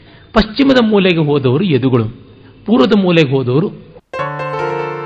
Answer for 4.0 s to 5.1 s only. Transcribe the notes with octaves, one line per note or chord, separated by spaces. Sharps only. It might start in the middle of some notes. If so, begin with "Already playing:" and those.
C5
D3 C#5
C5
A4
F3 A#4
A#4
A4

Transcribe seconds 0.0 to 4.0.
ಪಶ್ಚಿಮದ ಮೂಲೆಗೆ ಹೋದವರು ಯದುಗಳು, ಪೂರ್ವದ ಮೂಲೆಗೆ ಹೋದವರು